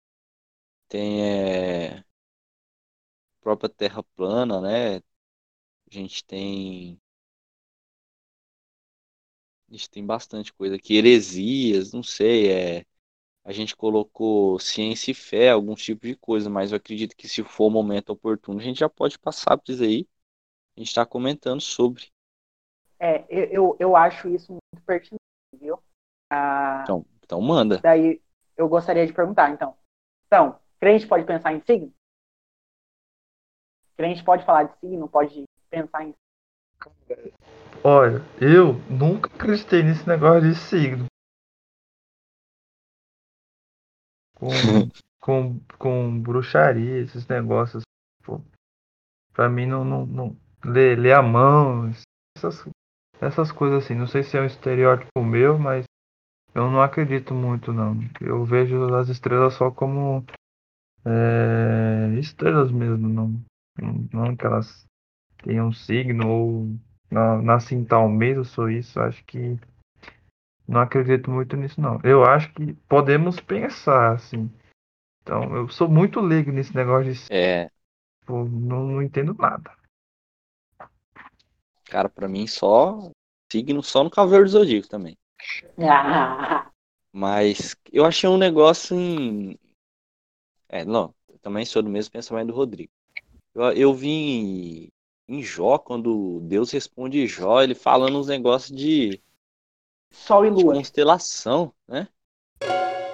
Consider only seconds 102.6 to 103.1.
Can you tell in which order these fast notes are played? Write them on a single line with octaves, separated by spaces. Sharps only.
C#5 G#4 F4 F#5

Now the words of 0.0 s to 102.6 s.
tem é, própria Terra plana, né? A gente tem a gente tem bastante coisa aqui, heresias, não sei, é a gente colocou ciência e fé, alguns tipos de coisa, mas eu acredito que se for o momento oportuno, a gente já pode passar por isso aí. A gente está comentando sobre. É, eu, eu acho isso muito pertinente, viu? Ah, então, então manda. Daí eu gostaria de perguntar, então. Então, crente pode pensar em signo? Crente pode falar de signo, pode pensar em Olha, eu nunca acreditei nesse negócio de signo. Com, com, com bruxaria, esses negócios. Pô, pra mim não, não, não ler, ler a mão, essas, essas coisas assim. Não sei se é um estereótipo meu, mas eu não acredito muito não. Eu vejo as estrelas só como é, estrelas mesmo, não, não que elas tenham um signo ou nascem tal mês, eu sou isso, acho que não acredito muito nisso, não. Eu acho que podemos pensar, assim. Então, eu sou muito leigo nesse negócio de. É. Pô, não, não entendo nada. Cara, para mim só signo só no Cavaleiro do Zodíaco também. Ah, Mas eu achei um negócio em. É, não, eu também sou do mesmo pensamento do Rodrigo. Eu, eu vi em, em Jó, quando Deus responde Jó, ele falando uns negócios de, Sol e de lua. constelação, né?